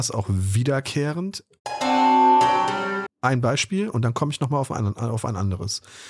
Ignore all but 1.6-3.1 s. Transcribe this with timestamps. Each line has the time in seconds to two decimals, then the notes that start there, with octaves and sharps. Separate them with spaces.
1.66 G#5
1.81 C4 D4 F#4
2.41 F#3 G5
2.68 G3